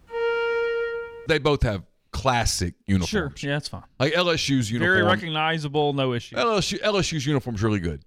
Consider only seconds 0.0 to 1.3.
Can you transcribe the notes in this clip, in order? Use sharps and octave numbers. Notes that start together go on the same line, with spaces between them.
A#4